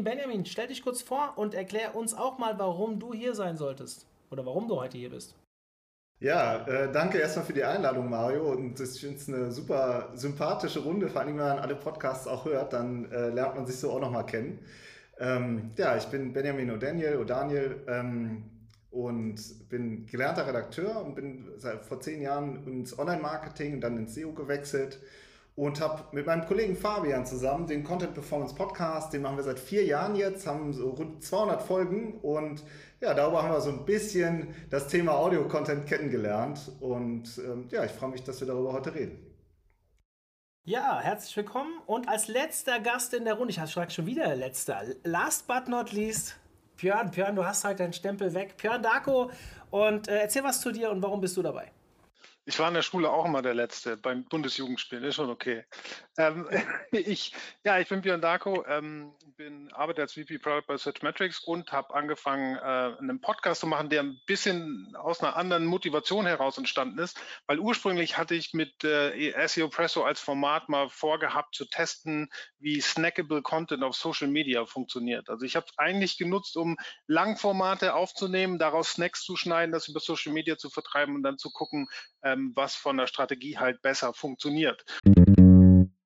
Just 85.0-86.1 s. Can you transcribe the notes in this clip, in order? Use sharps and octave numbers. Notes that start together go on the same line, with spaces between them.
G2
F2
G2
F#2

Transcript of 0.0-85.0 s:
Benjamin, stell dich kurz vor und erklär uns auch mal, warum du hier sein solltest. Oder warum du heute hier bist. Ja, äh, danke erstmal für die Einladung, Mario. Und ich finde es eine super sympathische Runde. Vor allem, wenn man alle Podcasts auch hört, dann äh, lernt man sich so auch nochmal kennen. Ähm, ja, ich bin Benjamin O'Daniel. O'Daniel ähm, und bin gelernter Redakteur und bin seit vor zehn Jahren ins Online-Marketing und dann ins SEO gewechselt und habe mit meinem Kollegen Fabian zusammen den Content Performance Podcast, den machen wir seit vier Jahren jetzt, haben so rund 200 Folgen und ja, darüber haben wir so ein bisschen das Thema Audio-Content kennengelernt und ähm, ja, ich freue mich, dass wir darüber heute reden. Ja, herzlich willkommen und als letzter Gast in der Runde, ich hatte schon wieder letzter, last but not least, Björn, Björn, du hast halt deinen Stempel weg. Björn Darko und äh, erzähl was zu dir und warum bist du dabei? Ich war in der Schule auch immer der Letzte beim Bundesjugendspielen, ist schon okay. Ähm, ich, ja, ich bin Björn Darko, ähm, bin, arbeite als VP Product bei Searchmetrics und habe angefangen, äh, einen Podcast zu machen, der ein bisschen aus einer anderen Motivation heraus entstanden ist, weil ursprünglich hatte ich mit äh, SEO Presso als Format mal vorgehabt zu testen, wie snackable Content auf Social Media funktioniert. Also ich habe es eigentlich genutzt, um Langformate aufzunehmen, daraus Snacks zu schneiden, das über Social Media zu vertreiben und dann zu gucken, ähm, was von der Strategie halt besser funktioniert.